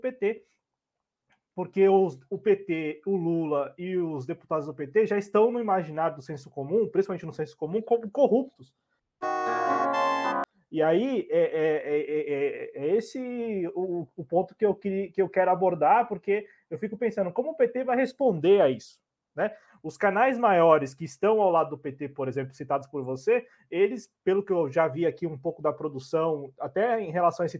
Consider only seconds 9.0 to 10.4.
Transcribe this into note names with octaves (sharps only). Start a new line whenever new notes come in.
D#3 F#4
A#2 A#3 A#4
C#3 C4 C#4
A5 C6
F3 G3 B3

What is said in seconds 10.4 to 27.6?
E aí é, é, é, é esse o, o, ponto que eu, que, que eu quero abordar, porque eu fico pensando como o PT vai responder a isso. Né? Os canais maiores que estão ao lado do PT, por exemplo, citados por você, eles, pelo que eu já vi aqui um pouco da produção, até em relação a esse